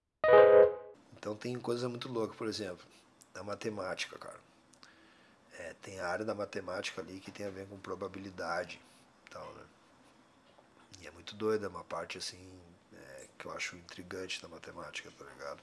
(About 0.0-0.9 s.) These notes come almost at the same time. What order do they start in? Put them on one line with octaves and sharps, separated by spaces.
D#5 B4 G#4 C5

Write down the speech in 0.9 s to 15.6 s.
Então tem coisa muito louca, por exemplo, na matemática, cara. É, tem a área da matemática ali que tem a ver com probabilidade e tal, né? E é muito doida, é uma parte assim é, que eu acho intrigante da matemática, tá ligado?